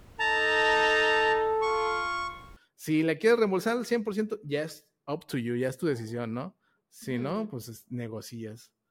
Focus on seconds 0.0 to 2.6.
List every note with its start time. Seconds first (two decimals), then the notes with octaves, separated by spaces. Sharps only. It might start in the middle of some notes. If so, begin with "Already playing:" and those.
0.19 D#4 A4 A5 A#5
1.62 F4 C#6